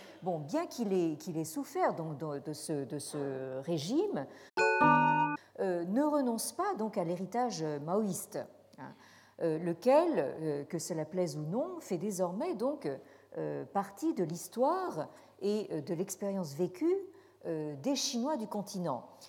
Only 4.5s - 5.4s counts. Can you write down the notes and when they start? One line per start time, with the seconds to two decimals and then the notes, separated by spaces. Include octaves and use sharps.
4.57 F#4 A4 C#5 A5 F#6 D#7
4.81 D#3 B3 D4 A#5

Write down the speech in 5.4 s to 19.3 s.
euh, ne renonce pas donc à l'héritage maoïste, hein, euh, lequel, que cela plaise ou non, fait désormais donc partie de l'histoire et de l'expérience vécue des Chinois du continent.